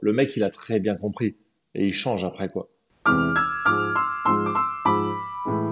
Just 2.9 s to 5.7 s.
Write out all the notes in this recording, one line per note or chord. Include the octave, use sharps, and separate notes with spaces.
E2 C3 E3 G#3 D6 F6
E6 G#6
G#2 F3 G#3 D6 F6
C6 E6
G#2 F3 G#3 C6 E6
D6
C6 E6
G#2 F3 G#3 B5 D6
A2 E3 G#3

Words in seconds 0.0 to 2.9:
Le mec, il a très bien compris. Et il change après, quoi.